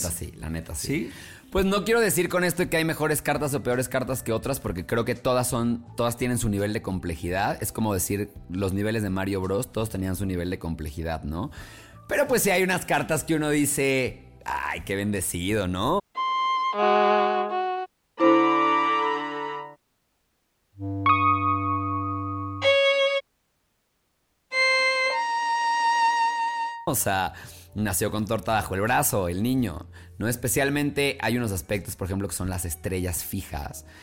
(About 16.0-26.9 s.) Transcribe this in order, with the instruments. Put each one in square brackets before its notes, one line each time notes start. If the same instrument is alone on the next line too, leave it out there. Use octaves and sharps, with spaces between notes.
[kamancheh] C6
G#3 F#4
F#4
[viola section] D3 A#5 B5 [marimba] E4 C5 [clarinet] D6
[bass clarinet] G2
[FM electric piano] C#6 D#6
[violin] C#5
C5 C7
A#5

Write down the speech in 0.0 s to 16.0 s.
Neta, sí, la neta sí. ¿Sí? Pues no quiero decir con esto que hay mejores cartas o peores cartas que otras, porque creo que todas son, todas tienen su nivel de complejidad. Es como decir los niveles de Mario Bros. Todos tenían su nivel de complejidad, ¿no? Pero pues sí hay unas cartas que uno dice, ay, qué bendecido, ¿no?